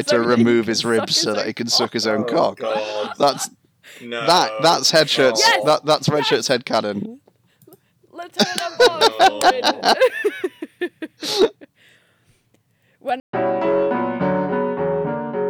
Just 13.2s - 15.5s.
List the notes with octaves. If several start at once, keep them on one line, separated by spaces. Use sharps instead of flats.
B2 G3 C#4 E4
C#3 F#3 C#4 E4
A#2 F#3 B3
F#2 D3 F#3
C#3 F#3 B3
E2 C#3 F#3
D3 A#3 D4
C#3 F#3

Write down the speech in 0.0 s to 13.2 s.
to So he remove his ribs so that he can suck his own Oh, cock. God. That's No. that that's headshirts. Yes! That that's red shirts head cannon. Lieutenant Umberto. When